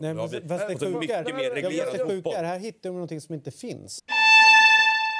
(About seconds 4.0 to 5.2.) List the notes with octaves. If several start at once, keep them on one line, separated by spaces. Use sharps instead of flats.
A5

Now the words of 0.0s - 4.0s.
Nej, men, vi fast det sjuka mycket mer Ja, det sjuka är, här hittar de någonting som inte finns.